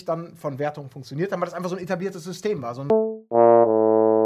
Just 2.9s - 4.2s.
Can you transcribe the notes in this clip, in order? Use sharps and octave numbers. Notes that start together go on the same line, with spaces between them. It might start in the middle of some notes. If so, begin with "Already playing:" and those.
Already playing: A3
A#2
A2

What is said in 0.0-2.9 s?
dann von Wertungen funktioniert haben, weil das einfach so ein etabliertes System war, so ein,